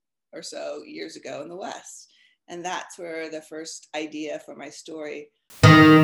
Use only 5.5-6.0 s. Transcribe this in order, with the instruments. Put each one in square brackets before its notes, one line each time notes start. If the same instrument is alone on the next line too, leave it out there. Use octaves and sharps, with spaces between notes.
[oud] D#3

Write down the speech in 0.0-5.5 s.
or so years ago in the West. And that's where the first idea for my story,